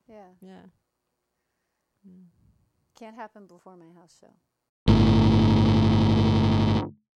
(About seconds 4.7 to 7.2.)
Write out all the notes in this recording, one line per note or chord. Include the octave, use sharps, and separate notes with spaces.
G1 A2